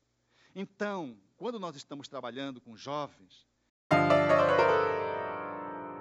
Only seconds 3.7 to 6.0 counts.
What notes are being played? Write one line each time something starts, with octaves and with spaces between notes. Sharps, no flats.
G2 D3 F3 D#5 F5
D5 E5
C#5 D#5
C5 D5
B4 C#5
A#4 C5
A4 B4